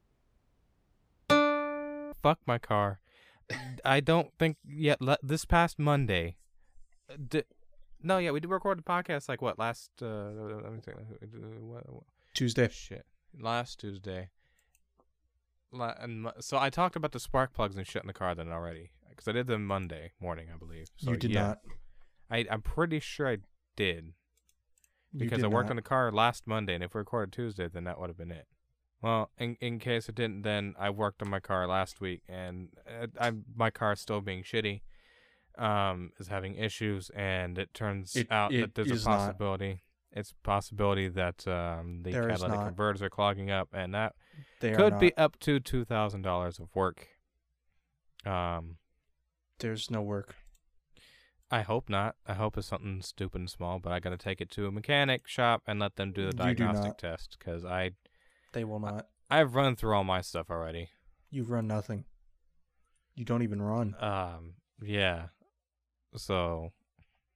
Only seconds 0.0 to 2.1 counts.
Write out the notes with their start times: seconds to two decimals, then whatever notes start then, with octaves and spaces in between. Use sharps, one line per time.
1.30 D4